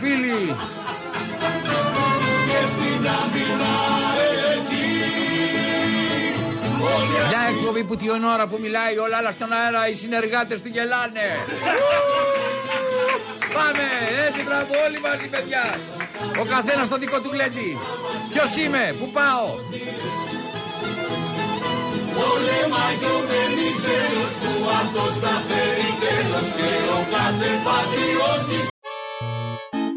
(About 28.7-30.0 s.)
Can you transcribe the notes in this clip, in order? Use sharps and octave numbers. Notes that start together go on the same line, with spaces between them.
A4 C#5 D5
A#2
A3 C#4 E4 A4 D#5 G#5